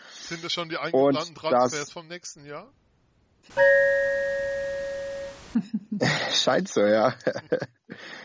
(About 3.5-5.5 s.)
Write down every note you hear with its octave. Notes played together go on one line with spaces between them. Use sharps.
C#5 A#5 G#6 A#6